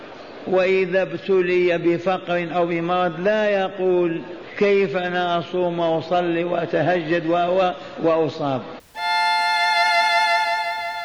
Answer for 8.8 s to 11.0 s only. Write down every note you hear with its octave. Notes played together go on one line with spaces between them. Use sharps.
F5 A5